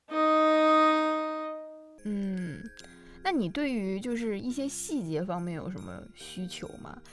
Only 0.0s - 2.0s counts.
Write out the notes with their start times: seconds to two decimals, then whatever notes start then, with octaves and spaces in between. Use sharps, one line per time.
0.11 D#4 D#5